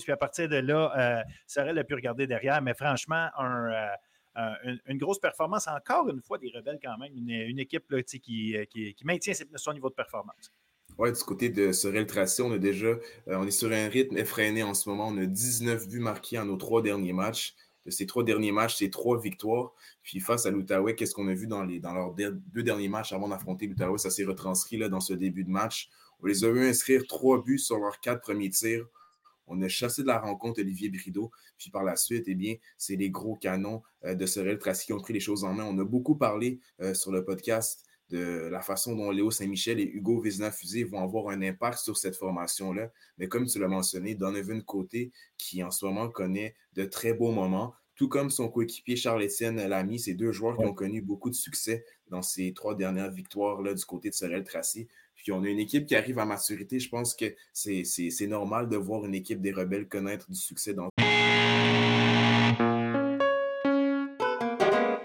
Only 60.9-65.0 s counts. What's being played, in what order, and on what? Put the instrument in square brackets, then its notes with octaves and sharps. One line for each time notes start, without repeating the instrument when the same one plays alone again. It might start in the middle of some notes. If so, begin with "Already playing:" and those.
[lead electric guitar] A#2 G#4
[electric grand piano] A#2
C#4
C#5
C#4
[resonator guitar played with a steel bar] A4 B4
A#3
D#3 F3 G3 G#3 F#4 G4
G#3 A#3 B3 C#4